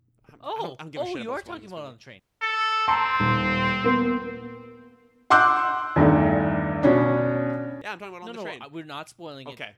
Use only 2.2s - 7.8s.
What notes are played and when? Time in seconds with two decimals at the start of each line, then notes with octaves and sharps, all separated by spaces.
2.42 A4
2.88 C4 A5 A#5 C6
3.20 D#1
3.84 A#3 B3 A#4
5.30 F#5 C6 D6 E6 F#6 G6
5.96 E2 G2 D#3 A3
6.83 B2 C#4 D4